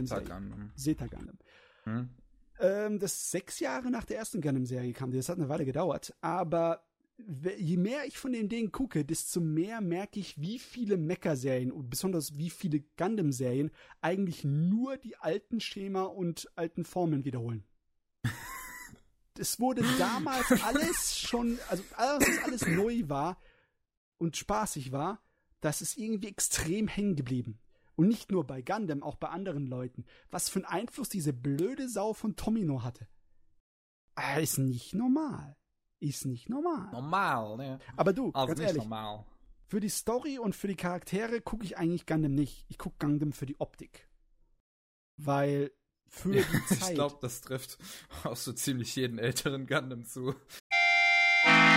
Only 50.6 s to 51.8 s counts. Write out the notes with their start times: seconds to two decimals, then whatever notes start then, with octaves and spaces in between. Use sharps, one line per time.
50.71 F5 G5
51.44 E3 A3 C4 D#4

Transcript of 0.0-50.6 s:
Zeta Gundam. Zeta Gundam. Hm. Ähm, das sechs Jahre nach der ersten Gundam-Serie kam. Das hat eine Weile gedauert. Aber je mehr ich von den Dingen gucke, desto mehr merke ich, wie viele Mecha-Serien und besonders wie viele Gundam-Serien eigentlich nur die alten Schema und alten Formeln wiederholen. es wurde damals alles schon, also alles, was alles neu war und spaßig war, das ist irgendwie extrem hängen geblieben. Und nicht nur bei Gundam, auch bei anderen Leuten. Was für einen Einfluss diese blöde Sau von Tomino hatte. Ah, ist nicht normal ist nicht normal. Normal, ne? Aber du, also ganz nicht ehrlich, normal. für die Story und für die Charaktere gucke ich eigentlich Gundam nicht. Ich gucke Gundam für die Optik. Weil für ja, die Zeit. Ich glaube, das trifft auch so ziemlich jeden älteren Gundam zu.